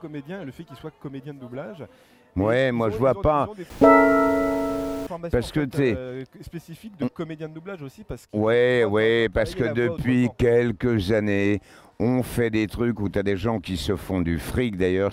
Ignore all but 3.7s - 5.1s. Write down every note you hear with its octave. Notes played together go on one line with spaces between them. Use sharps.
C#4 A4 A#4 E5